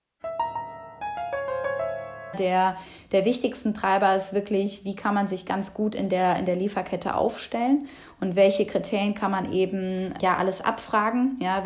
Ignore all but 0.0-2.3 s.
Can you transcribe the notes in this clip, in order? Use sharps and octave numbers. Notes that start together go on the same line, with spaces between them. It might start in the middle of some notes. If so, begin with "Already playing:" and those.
E5
A#5
A#5
G#5
F5
C#5
C5
C#5
E5